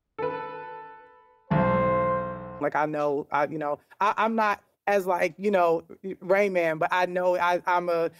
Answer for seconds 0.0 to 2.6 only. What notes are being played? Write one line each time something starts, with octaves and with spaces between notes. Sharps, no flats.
A4 B4
B1 E2 C5